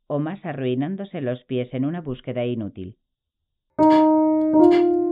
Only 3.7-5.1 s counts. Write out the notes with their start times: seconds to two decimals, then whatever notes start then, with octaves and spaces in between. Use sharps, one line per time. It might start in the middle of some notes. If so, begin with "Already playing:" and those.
3.79 D#4
4.53 D#4
4.59 F4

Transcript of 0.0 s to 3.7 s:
o más arruinándose los pies en una búsqueda inútil.